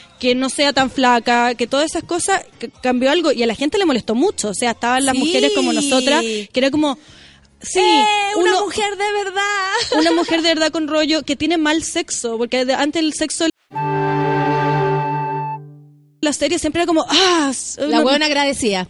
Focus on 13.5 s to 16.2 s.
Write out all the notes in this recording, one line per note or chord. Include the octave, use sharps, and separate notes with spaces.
D3 G4 A5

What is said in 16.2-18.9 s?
la serie siempre era como, ah, La no- buena agradecida.